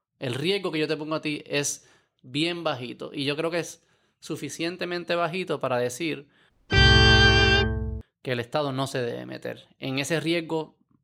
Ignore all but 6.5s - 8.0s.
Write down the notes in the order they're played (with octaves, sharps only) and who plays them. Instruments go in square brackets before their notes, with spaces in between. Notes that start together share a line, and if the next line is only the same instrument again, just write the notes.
[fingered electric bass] F#1 C2 [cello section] A2 [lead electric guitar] G4 [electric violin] G6